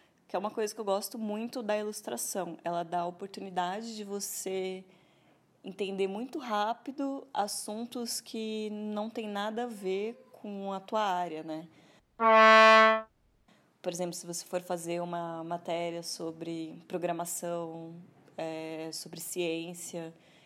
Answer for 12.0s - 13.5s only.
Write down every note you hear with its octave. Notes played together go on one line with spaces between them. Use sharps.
A3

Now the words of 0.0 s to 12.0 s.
que é uma coisa que eu gosto muito da ilustração. Ela dá a oportunidade de você entender muito rápido assuntos que não tem nada a ver com a tua área, né?